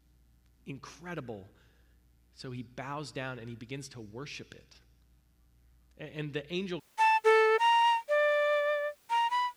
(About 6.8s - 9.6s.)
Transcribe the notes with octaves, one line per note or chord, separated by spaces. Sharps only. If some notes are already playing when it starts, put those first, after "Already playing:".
A5
A4
A#5
D5
A#5
B5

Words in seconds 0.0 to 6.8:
incredible. So he bows down and he begins to worship it. And, and the angel